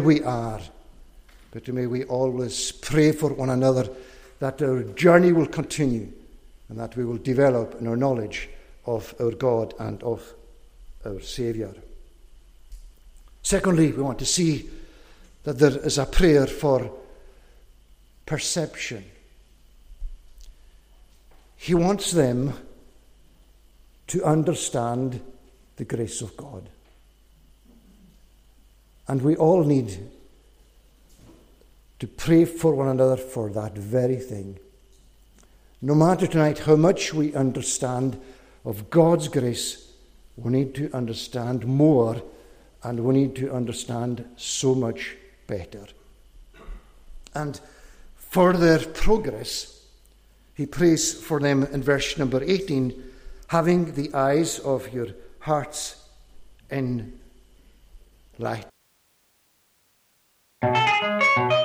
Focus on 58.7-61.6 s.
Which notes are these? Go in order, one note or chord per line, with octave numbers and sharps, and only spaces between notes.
B2
A4
G#4
G#3
C#5
B2
D#5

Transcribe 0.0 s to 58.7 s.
we are, but may we always pray for one another that our journey will continue and that we will develop in our knowledge of our God and of our Saviour. Secondly, we want to see that there is a prayer for perception. He wants them to understand the grace of God. And we all need to pray for one another for that very thing. No matter tonight how much we understand of God's grace, we need to understand more and we need to understand so much better. And for their progress, he prays for them in verse number 18 having the eyes of your hearts enlightened.